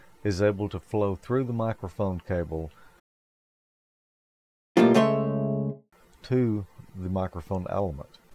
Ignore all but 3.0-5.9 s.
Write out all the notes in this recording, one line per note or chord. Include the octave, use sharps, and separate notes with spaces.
B1 A2 G3 A3 A#3 F4
C#2 G#3 A3 C#5 E5 C6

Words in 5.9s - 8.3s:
to the microphone element.